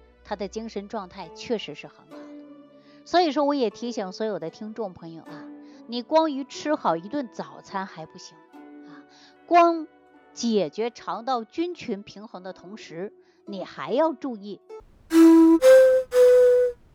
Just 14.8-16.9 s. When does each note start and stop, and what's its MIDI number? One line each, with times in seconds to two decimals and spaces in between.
15.12 15.55 64
15.61 15.96 72
16.13 16.65 71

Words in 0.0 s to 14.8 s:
他的精神状态确实是很好。所以说，我也提醒所有的听众朋友啊，你光于吃好一顿早餐还不行啊，光解决肠道菌群平衡的同时，你还要注意，